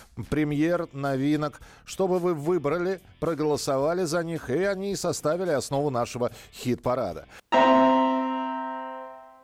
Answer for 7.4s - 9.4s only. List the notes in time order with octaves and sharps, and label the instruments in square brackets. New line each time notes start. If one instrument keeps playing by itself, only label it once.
[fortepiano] C4 E5 A#5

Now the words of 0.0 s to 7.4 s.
премьер, новинок, чтобы вы выбрали, проголосовали за них, и они составили основу нашего хит-парада.